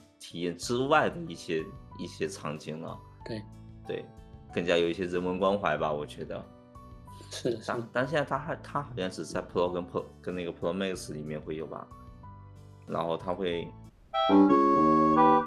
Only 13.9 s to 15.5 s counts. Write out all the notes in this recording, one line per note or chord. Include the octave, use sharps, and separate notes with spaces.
E5 G5
G2 C#4
C#2 C#5
D#2
G4 B4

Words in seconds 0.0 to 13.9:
体验之外的一些一些场景了。对，对，更加有一些人文关怀吧，我觉得。是的，是但，但现在它还它好像只在 Pro 跟 Pro 跟那个 Pro Max 里面会有吧，然后它会，